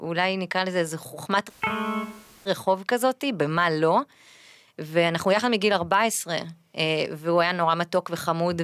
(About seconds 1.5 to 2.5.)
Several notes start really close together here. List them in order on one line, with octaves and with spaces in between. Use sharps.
A4 G#3 A3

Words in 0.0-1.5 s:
אולי נקרא לזה איזה חוכמת